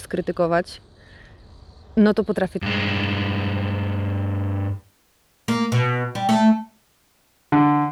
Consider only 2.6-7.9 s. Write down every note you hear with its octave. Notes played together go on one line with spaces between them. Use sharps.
G2 G#3
A#3
B2
G3
A3
D3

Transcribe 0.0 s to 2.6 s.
skrytykować, no to potrafię